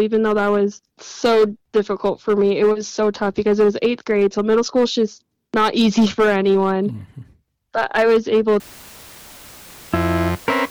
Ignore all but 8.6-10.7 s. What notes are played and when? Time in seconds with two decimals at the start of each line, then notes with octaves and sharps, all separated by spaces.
9.94 F2 E4
10.48 C4 C#4 A#4 B4 E5 A#5